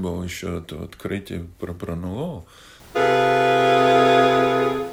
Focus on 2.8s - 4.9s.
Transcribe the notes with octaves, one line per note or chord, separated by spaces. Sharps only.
C3 F4 G#4 A4 B4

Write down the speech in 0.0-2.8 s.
было еще этого открытия про пронолол,